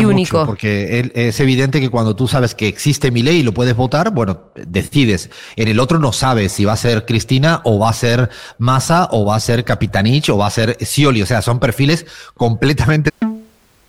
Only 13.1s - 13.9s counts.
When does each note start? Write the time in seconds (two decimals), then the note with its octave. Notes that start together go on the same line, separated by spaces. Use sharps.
13.22 A3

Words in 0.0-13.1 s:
y mucho porque es evidente que cuando tú sabes que existe mi ley y lo puedes votar, bueno, decides. En el otro no sabes si va a ser Cristina o va a ser Massa o va a ser Capitanich o va a ser Scioli. O sea, son perfiles completamente